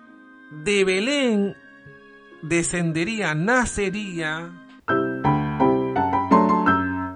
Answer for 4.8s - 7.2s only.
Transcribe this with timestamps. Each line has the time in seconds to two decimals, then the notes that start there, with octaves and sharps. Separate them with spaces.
4.88 C3 G3 C4 E4 E6 G6
5.24 D2 G5 B5
5.60 C3 G3 C4 E4 G5 B5
5.96 F#2 F#5 A5
6.13 G5 B5
6.31 F#3 A3 D4 A5 C6
6.49 A5 C6
6.66 F#2 E6 G6